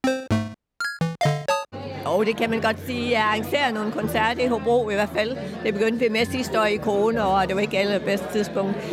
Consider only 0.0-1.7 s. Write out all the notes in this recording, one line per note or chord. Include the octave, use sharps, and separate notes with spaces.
C4 C5
G#2 A3
F6 G#6
E3
D3 D#5 F5
C#5 A5 D#6